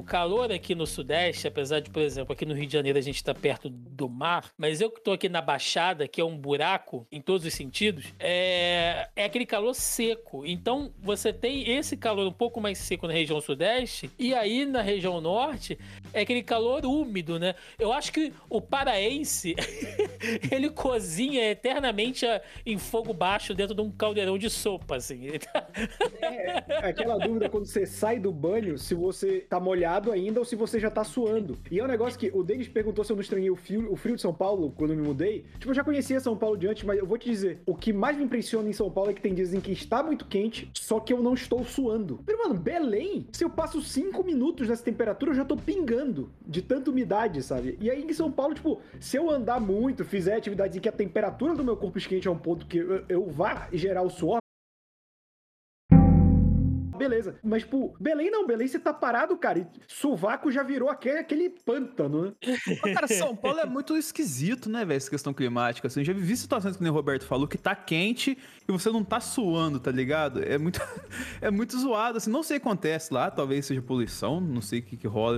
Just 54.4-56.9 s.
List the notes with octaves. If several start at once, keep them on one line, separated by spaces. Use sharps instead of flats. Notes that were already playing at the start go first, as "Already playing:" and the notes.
F1 E3 G3 C4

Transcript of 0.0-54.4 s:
calor aqui no Sudeste, apesar de, por exemplo, aqui no Rio de Janeiro a gente tá perto do mar, mas eu que tô aqui na Baixada, que é um buraco em todos os sentidos, é, é aquele calor seco. Então você tem esse calor um pouco mais seco na região Sudeste, e aí na região Norte é aquele calor úmido, né? Eu acho que o paraense, ele cozinha eternamente a- em fogo baixo dentro de um caldeirão de sopa, assim. É aquela dúvida quando você sai do banho, se você tá molhado ainda ou se você já tá suando. E é um negócio que o Denis perguntou se eu não estranhei o frio, o frio de São Paulo quando eu me mudei. Tipo, eu já conhecia São Paulo de antes, mas eu vou te dizer, o que mais me impressiona em São Paulo é que tem dias em que está muito quente, só que eu não estou suando. Mas, mano, Belém, se eu passo cinco minutos nessa temperatura, eu já tô pingando de tanta umidade, sabe? E aí em São Paulo, tipo, se eu andar muito, fizer atividades em que a temperatura do meu corpo esquente é um ponto que eu, eu vá gerar o suor,